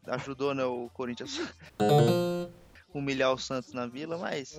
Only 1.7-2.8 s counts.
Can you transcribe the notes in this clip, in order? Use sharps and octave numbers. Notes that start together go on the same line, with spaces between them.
G#2
D3
A#2
F3